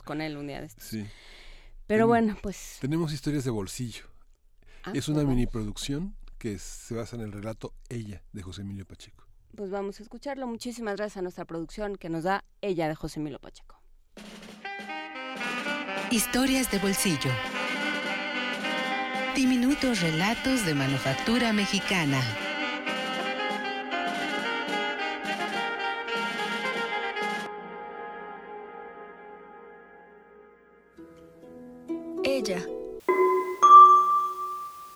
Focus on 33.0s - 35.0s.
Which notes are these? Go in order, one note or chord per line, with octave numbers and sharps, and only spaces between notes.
F#4
D6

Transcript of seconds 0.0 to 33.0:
con él un día de estos. Sí. Pero bueno, pues... Tenemos historias de bolsillo. Ah, es una mini producción que se basa en el relato Ella de José Emilio Pacheco. Pues vamos a escucharlo. Muchísimas gracias a nuestra producción que nos da Ella de José Emilio Pacheco. Historias de bolsillo. Diminutos relatos de manufactura mexicana. Ella,